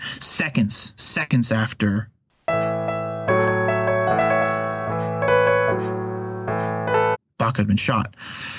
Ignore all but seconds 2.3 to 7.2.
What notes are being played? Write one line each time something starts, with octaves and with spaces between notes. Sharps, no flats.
A2 E3 E5
E5
A2 F#3 C#5
A4
C#5
E5
C#5
A2 E3 F#5
E5
C#5
E5
A2 E3
C#5
B4
C#5
A2 F#3
A2 E3
B4
A4